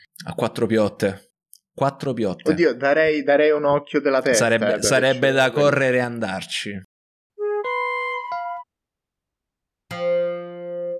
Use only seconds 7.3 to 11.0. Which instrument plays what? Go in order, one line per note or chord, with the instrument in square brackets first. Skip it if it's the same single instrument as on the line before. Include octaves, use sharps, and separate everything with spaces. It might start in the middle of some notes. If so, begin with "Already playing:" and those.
[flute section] G#4
[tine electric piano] B4 [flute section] B5 [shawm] C6
[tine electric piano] F5
[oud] F3